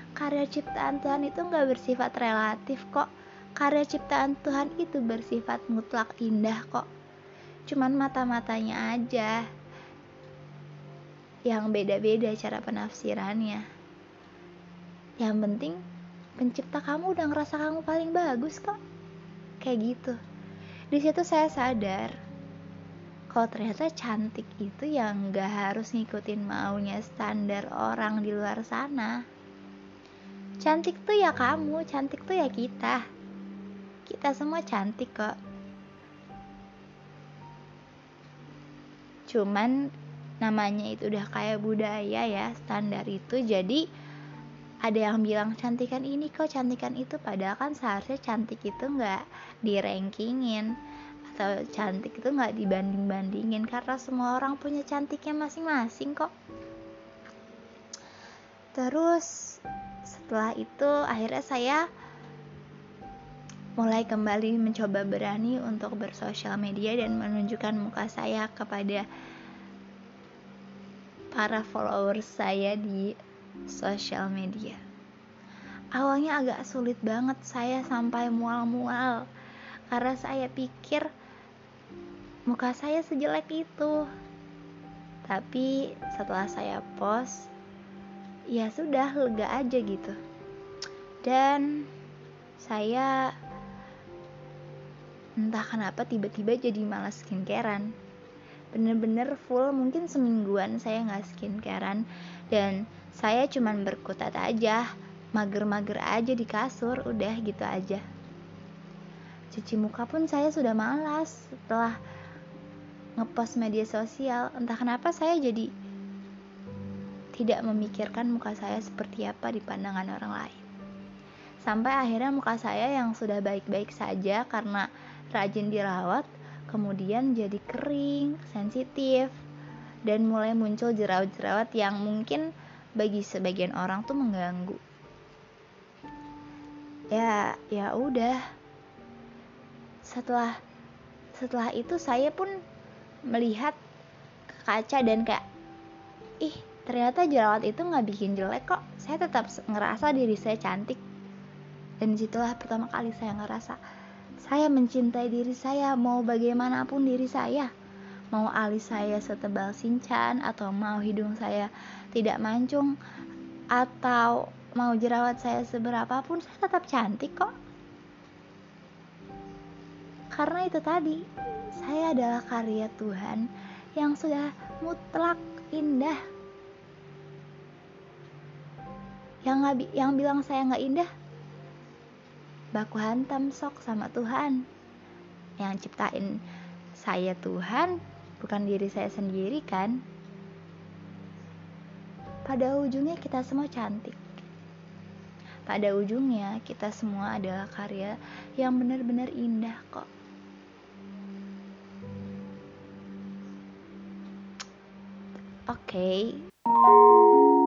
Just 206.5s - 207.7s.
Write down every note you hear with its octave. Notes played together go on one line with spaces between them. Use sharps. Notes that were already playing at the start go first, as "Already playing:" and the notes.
A#3 A#5
C6
G#4 F#5 A#5
F4
C#4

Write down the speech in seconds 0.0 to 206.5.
Karya ciptaan Tuhan itu nggak bersifat relatif kok karya ciptaan Tuhan itu bersifat mutlak indah kok. Cuman mata-matanya aja yang beda-beda cara penafsirannya. Yang penting pencipta kamu udah ngerasa kamu paling bagus kok. Kayak gitu. Di situ saya sadar kalau ternyata cantik itu yang gak harus ngikutin maunya standar orang di luar sana. Cantik tuh ya kamu, cantik tuh ya kita kita semua cantik kok. Cuman namanya itu udah kayak budaya ya, standar itu. Jadi ada yang bilang cantikan ini kok, cantikan itu. Padahal kan seharusnya cantik itu nggak dirankingin atau cantik itu nggak dibanding-bandingin karena semua orang punya cantiknya masing-masing kok. Terus setelah itu akhirnya saya mulai kembali mencoba berani untuk bersosial media dan menunjukkan muka saya kepada para followers saya di sosial media. Awalnya agak sulit banget saya sampai mual-mual karena saya pikir muka saya sejelek itu. Tapi setelah saya post, ya sudah lega aja gitu. Dan saya entah kenapa tiba-tiba jadi malas skincarean. Bener-bener full mungkin semingguan saya nggak skincarean. Dan saya cuman berkutat aja mager-mager aja di kasur udah gitu aja. Cuci muka pun saya sudah malas setelah ngepost media sosial. Entah kenapa saya jadi tidak memikirkan muka saya seperti apa di pandangan orang lain Sampai akhirnya muka saya yang sudah baik-baik saja karena rajin dirawat, kemudian jadi kering, sensitif, dan mulai muncul jerawat-jerawat yang mungkin bagi sebagian orang tuh mengganggu. Ya, ya udah. Setelah setelah itu saya pun melihat ke kaca dan kayak ih ternyata jerawat itu nggak bikin jelek kok saya tetap ngerasa diri saya cantik dan di situlah pertama kali saya ngerasa saya mencintai diri saya mau bagaimanapun diri saya. Mau alis saya setebal sinchan atau mau hidung saya tidak mancung atau mau jerawat saya seberapapun saya tetap cantik kok. Karena itu tadi saya adalah karya Tuhan yang sudah mutlak indah. Yang yang bilang saya nggak indah baku hantam sok sama Tuhan. Yang ciptain saya Tuhan bukan diri saya sendiri kan? Pada ujungnya kita semua cantik. Pada ujungnya kita semua adalah karya yang benar-benar indah kok. Oke, okay,